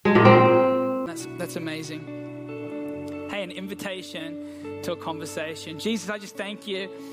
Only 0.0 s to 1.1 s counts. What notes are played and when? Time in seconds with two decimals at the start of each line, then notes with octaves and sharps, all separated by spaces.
0.05 G#3
0.15 A#2
0.25 C4